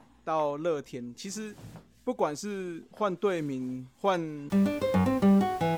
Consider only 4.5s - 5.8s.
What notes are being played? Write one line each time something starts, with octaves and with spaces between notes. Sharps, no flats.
G3
D4
C5
F#2
C4
G3
F#4
E3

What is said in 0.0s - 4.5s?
到乐天，其实不管是换队名换。